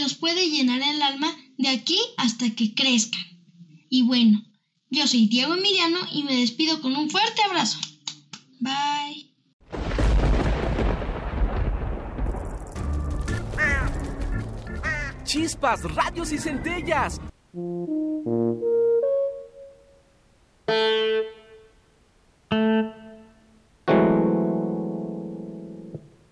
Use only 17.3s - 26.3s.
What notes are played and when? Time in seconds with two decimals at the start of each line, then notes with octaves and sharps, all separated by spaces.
17.55 F3
17.87 D#4
18.26 A#2
18.62 A#4
19.02 C#5
20.68 A3
22.52 A3
23.88 E3 F#3 G#3 A3 C4 F#4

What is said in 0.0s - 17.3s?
los puede llenar el alma de aquí hasta que crezcan. Y bueno, yo soy Diego Emiliano y me despido con un fuerte abrazo. Bye. Chispas, radios y centellas.